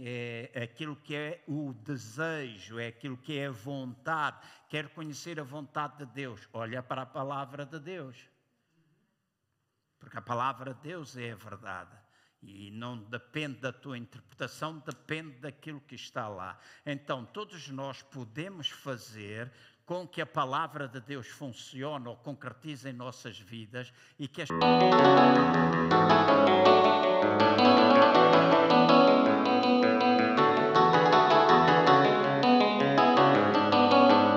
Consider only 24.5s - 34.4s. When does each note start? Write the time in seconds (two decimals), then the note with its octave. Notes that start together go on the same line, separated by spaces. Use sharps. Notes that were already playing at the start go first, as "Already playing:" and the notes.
Already playing: E2
24.61 B3 D4
24.81 F#3
24.92 F#4 A4
24.99 C#3
25.05 D4 F#4
25.17 B3 E4 G#4
25.35 E2
25.54 E2
25.73 E2
25.91 G#2 F#4 A4
26.10 A3 E4 G#4
26.28 G#2 C#4
26.47 F#3
26.65 A3 D4 F#4
26.84 A3 D4
27.03 F#3
27.22 G#2
27.40 A2 D4
27.58 B3
27.65 C#4 E4
27.77 A2 D4
27.90 C#4
27.96 A2
28.02 D4
28.15 E3 D4 F#4
28.33 A2 C#4 E4
28.51 E3 D4
28.70 B3 D4
28.89 B3 C#4 E4
29.07 G#3
29.26 A2
29.46 B3
29.63 B3
29.83 A2
30.01 B3
30.19 A2
30.37 D3 F#4 A4
30.57 A3
30.75 E2 F#4 A4
30.93 D3 G#4 B4
31.06 G#4
31.12 A3 F#4 A4
31.30 A3 E4 G#4
31.49 E2 F#4 A4
31.68 D3 G#4 B4
31.87 C#3 F#4 A4
32.05 G#3
32.24 C#3
32.43 B3
32.60 G#3
32.80 C#3
32.98 B3 E4 G#4
33.17 C#3 D4 F#4
33.35 G#2
33.54 G#2 D4
33.72 B3 D4
33.91 B3 C#4
34.10 G#2 D4